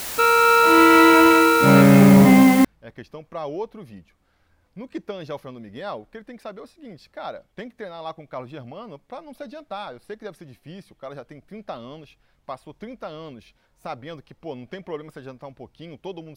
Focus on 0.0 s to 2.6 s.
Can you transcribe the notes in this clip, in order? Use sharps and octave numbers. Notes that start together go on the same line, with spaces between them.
A#4 E6
E4
C#3 G3
C4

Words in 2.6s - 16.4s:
é questão para outro vídeo. No que tange ao Fernando Miguel, o que ele tem que saber é o seguinte, cara, tem que treinar lá com o Carlos Germano para não se adiantar. Eu sei que deve ser difícil, o cara já tem 30 anos, passou 30 anos sabendo que, pô, não tem problema se adiantar um pouquinho, todo mundo